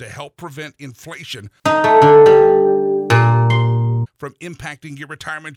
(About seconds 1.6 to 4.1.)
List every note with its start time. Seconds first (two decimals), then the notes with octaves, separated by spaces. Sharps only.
1.65 D#4
1.84 A3
2.02 D3
2.26 G3
3.10 A#2
3.50 C6